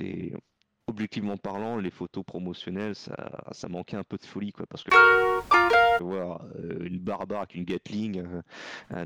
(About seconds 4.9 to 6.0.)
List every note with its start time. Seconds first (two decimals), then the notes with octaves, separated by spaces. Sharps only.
4.91 F#4 A#4 F6
5.51 F4 A#5 D6
5.70 A#4 F5